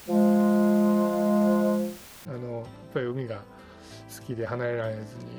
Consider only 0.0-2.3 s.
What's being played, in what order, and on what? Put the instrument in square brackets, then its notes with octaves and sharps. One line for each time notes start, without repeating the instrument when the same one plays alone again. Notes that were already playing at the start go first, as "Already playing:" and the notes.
[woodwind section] F3 G#3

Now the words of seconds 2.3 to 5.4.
あのやっぱり海が好きで離れられずに